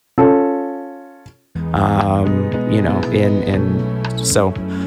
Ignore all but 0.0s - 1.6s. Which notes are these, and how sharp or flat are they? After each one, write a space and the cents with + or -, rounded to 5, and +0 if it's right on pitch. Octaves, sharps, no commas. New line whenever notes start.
C#4 +0 F4 +10 A4 +0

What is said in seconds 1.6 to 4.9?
Um, you know, and and so,